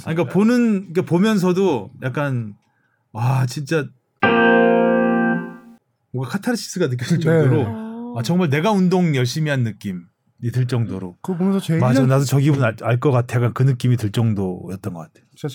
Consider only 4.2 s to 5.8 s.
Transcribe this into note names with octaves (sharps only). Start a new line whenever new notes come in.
F3 A#3 C4 G4